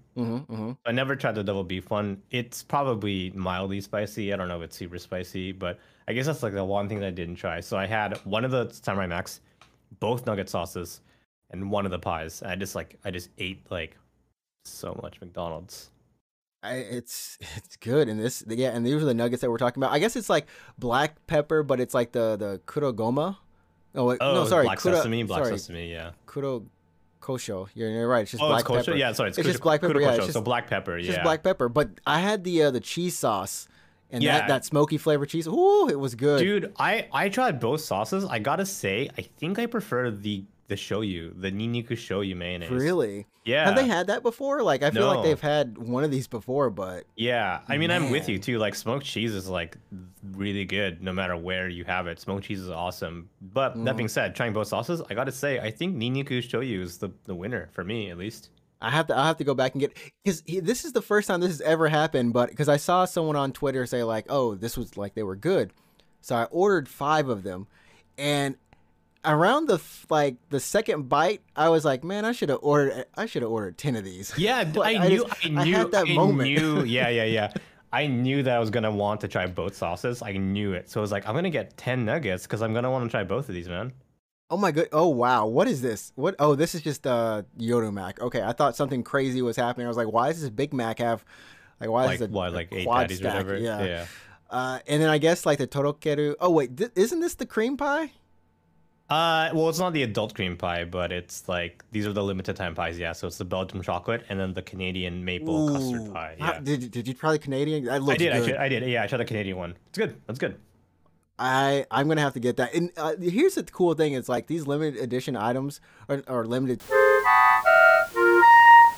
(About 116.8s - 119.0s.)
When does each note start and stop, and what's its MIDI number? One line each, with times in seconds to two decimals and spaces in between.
116.91 117.18 68
116.91 117.18 69
116.91 117.18 72
117.25 117.56 78
117.25 117.56 79
117.25 117.56 81
117.25 117.56 83
117.25 117.56 85
117.25 117.56 87
117.65 118.00 75
117.65 118.00 76
117.65 118.00 78
117.65 118.00 89
118.15 118.39 65
118.15 118.39 70
118.42 118.87 82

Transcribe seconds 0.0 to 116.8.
Mm-hmm, mm-hmm. I never tried the double beef one. It's probably mildly spicy. I don't know if it's super spicy, but I guess that's like the one thing that I didn't try. So I had one of the samurai macs, both nugget sauces, and one of the pies. I just like I just ate like so much McDonald's. I, it's it's good and this yeah and these are the nuggets that we're talking about. I guess it's like black pepper, but it's like the the kurogoma. Oh, wait, Oh, no, sorry, black kuro, sesame, black sorry, sesame, yeah. kuro kosho. You're, you're right. It's just Oh, black it's kosho. pepper. Yeah, sorry, it's, It's just black pepper, kudo yeah, kosho, it's just- so black pepper. It's yeah, just black pepper. But I had the uh, the cheese sauce and Yeah. that, that smoky flavor cheese. Ooh, it was good. Dude, I I tried both sauces. I gotta say, I think I prefer the the shoyu, the ninniku shoyu mayonnaise. really? Yeah. Have they had that before? Like I feel like they've had one of these before, but Yeah, I mean, I'm with you too. Like smoked cheese is like really good, no matter where you have it. Smoked cheese is awesome. But Mm-hmm. that being said, trying both sauces, I gotta say, I think ninniku shoyu is the the winner for me at least. I have to I have to go back and get because this is the first time this has ever happened. But because I saw someone on Twitter say like, "Oh, this was like they were good," so I ordered five of them, and around the like the second bite, I was like, "Man, I should have ordered I should have ordered ten of these." Yeah, Like, I knew, just- I knew, I had that I moment. knew, yeah, yeah, yeah. I knew that I was gonna want to try both sauces. I knew it, so I was like, I'm gonna get ten nuggets because I'm gonna want to try both of these, man. Oh my good. Oh wow. What is this? What? Oh, this is just uh Yoru Mac. Okay, I thought something crazy was happening. I was like, why does this Big Mac have like why Like is it what, like eight patties or whatever? Yeah. yeah. Uh, and then I guess like the torokeru. Oh wait, th- isn't this the cream pie? Uh, well, it's not the adult cream pie, but it's like these are the limited time pies. Yeah, so it's the Belgium chocolate and then the Canadian maple custard Ooh. pie. How- Yeah, did did you try the Canadian? That looks I did. good. Actually, I did. Yeah, I tried the Canadian one. It's good. That's good. I I'm gonna have to get that. And uh, here's the cool thing: is like these limited edition items or, or limited